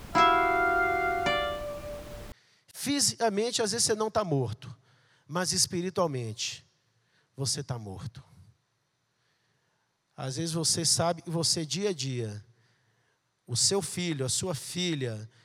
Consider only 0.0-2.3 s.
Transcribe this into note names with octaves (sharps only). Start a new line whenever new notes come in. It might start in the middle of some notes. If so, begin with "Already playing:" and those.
E4 F#4 G4 E5 F5
D5